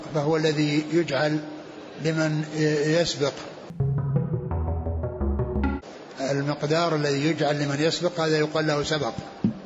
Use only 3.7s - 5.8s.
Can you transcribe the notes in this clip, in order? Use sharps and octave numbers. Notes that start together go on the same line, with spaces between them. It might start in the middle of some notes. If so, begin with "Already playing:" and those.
Already playing: E3
C#3
C#3
E3
B2
E2
E2
E2
B2
C#2
B2
C#2
C#4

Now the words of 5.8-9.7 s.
المقدار الذي يجعل لمن يسبق هذا يقال له سبق.